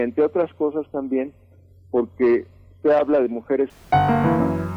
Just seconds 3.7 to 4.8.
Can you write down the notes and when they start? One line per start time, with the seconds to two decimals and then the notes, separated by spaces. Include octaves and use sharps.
3.92 G1 F#5
4.08 A#3
4.24 E3
4.39 F#2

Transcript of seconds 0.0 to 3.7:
entre otras cosas también porque se habla de mujeres